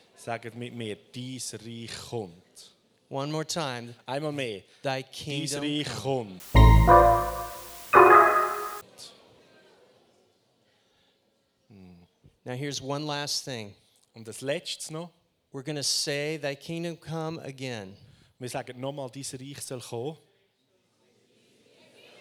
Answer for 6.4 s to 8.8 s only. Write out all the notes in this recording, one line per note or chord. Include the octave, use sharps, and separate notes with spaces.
A1 A2 A#5 C6 A#6
F4 B4 C5 D5
F4 F#4 G#4 B4 D5 D#6
G#4 D#5 E5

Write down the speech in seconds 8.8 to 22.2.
kommt. Now, here's one last thing. Und das Letzte noch, We're going to say, Thy kingdom come again. wir sagen nochmal, dies Reich soll kommen.